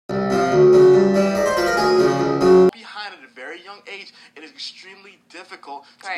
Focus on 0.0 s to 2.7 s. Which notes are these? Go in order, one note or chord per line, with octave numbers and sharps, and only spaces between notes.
C2
C3 F3
D2
C#3 F#3
G2
E3 G3
G#2 D5
C5
F3 B4
A#4
D2 G#4
C#3 F3
C#2
C#3 F#3